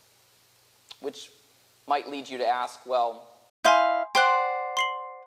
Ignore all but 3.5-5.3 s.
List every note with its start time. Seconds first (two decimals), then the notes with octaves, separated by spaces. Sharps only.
3.65 E4 D#5 F5 G#5 C6 G6
4.15 C5 D5 F#5 G5 C6 F#6
4.77 C6 C7 F#7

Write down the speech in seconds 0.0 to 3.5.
Which might lead you to ask, well,